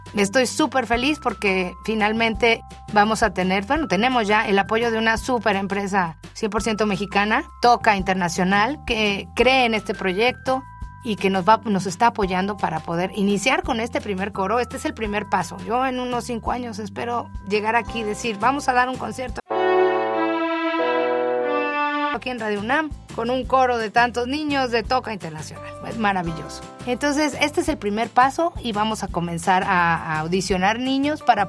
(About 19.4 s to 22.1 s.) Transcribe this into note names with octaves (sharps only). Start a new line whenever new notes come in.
A2 F#4
E4
B2
D4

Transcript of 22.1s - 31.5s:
aquí en Radio UNAM con un coro de tantos niños de Toca Internacional. Es maravilloso. Entonces, este es el primer paso y vamos a comenzar a, a audicionar niños para